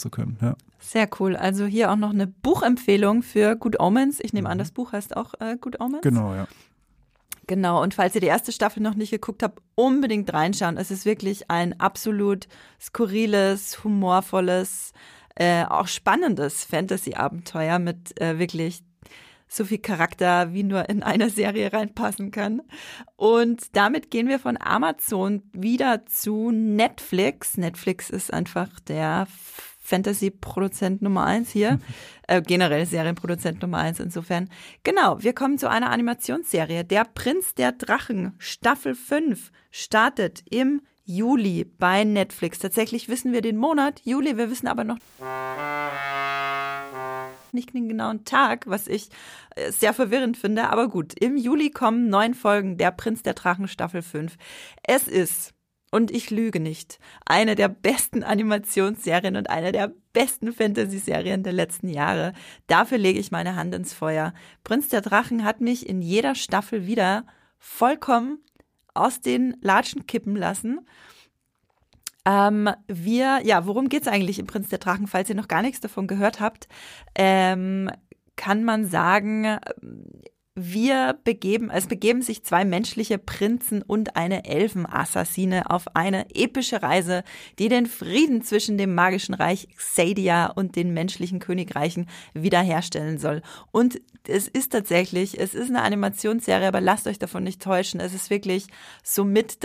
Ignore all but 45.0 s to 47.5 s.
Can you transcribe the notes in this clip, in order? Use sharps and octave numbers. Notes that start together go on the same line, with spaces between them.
C3
D3
C#3
C3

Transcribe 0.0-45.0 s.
zu können. Ja. Sehr cool. Also hier auch noch eine Buchempfehlung für Good Omens. Ich nehme an, das Buch heißt auch äh, Good Omens. Genau, ja. Genau, und falls ihr die erste Staffel noch nicht geguckt habt, unbedingt reinschauen. Es ist wirklich ein absolut skurriles, humorvolles, äh, auch spannendes Fantasy-Abenteuer mit äh, wirklich so viel Charakter, wie nur in einer Serie reinpassen kann. Und damit gehen wir von Amazon wieder zu Netflix. Netflix ist einfach der Fantasy-Produzent Nummer eins hier. äh, generell Serienproduzent Nummer eins insofern. Genau, wir kommen zu einer Animationsserie. Der Prinz der Drachen, Staffel 5, startet im Juli bei Netflix. Tatsächlich wissen wir den Monat Juli, wir wissen aber noch